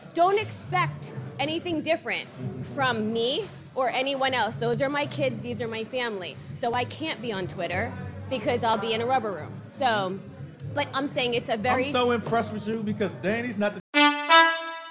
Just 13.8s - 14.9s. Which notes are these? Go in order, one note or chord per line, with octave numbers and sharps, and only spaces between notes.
D4
E4